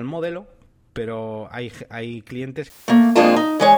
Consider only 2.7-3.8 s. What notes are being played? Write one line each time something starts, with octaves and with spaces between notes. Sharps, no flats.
A3 A#3
F2 G#3 A#3 D4 F4 A5
D#4
E3 G#3 C#5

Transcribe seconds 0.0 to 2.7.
modelo, pero hay, hay clientes